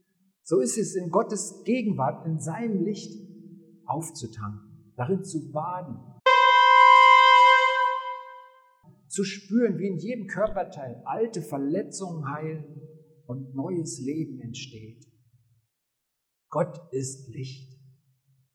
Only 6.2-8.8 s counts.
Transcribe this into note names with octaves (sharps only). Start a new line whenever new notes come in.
C5 B5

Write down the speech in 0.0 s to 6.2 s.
So ist es in Gottes Gegenwart, in seinem Licht aufzutanken, darin zu baden,